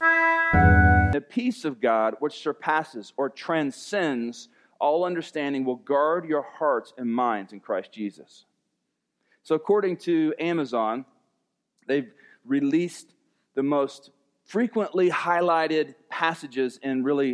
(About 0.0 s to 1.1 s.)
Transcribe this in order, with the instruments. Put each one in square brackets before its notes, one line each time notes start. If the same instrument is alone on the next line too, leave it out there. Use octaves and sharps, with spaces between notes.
[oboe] E4
[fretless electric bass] E2 G2 [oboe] F#5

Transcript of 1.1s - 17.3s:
the peace of God, which surpasses or transcends all understanding, will guard your hearts and minds in Christ Jesus. So, according to Amazon, they've released the most frequently highlighted passages in really